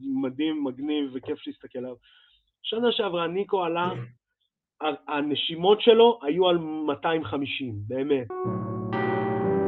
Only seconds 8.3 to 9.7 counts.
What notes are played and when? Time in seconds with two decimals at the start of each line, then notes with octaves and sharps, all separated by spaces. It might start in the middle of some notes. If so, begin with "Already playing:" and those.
Already playing: F#4
8.44 B1 A2 F#3
8.93 B1 A2 F#3 G4
9.42 F#2 E3 G3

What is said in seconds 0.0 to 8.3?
מדהים, מגניב, וכיף להסתכל עליו. שנה שעברה ניקו עלה, הנשימות שלו היו על 250, באמת.